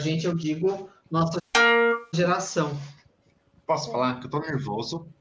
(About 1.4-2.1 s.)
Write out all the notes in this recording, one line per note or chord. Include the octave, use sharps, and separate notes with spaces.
A#3